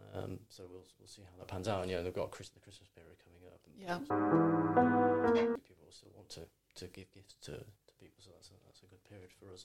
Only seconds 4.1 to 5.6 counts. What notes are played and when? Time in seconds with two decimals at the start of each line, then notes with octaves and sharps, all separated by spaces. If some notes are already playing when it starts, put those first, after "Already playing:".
Already playing: G#2 G3
4.31 E3
4.77 B3
5.24 A#3